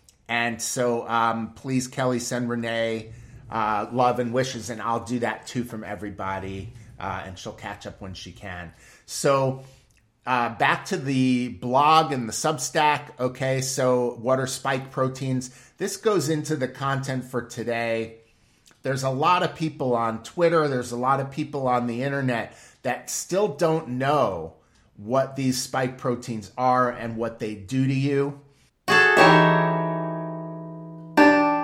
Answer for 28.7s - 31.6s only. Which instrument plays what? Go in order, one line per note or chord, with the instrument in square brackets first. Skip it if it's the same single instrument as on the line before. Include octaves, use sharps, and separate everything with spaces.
[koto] F#4 G#4 A4
[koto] E3 D#4 E5 [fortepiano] G4 C#5 G5
[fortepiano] D4 A5 [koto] G4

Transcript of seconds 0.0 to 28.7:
and so um, please, Kelly, send Renee uh, love and wishes, and I'll do that too from everybody, uh, and she'll catch up when she can. So, uh, back to the blog and the Substack. Okay, so what are spike proteins? This goes into the content for today. There's a lot of people on Twitter, there's a lot of people on the internet that still don't know what these spike proteins are and what they do to you.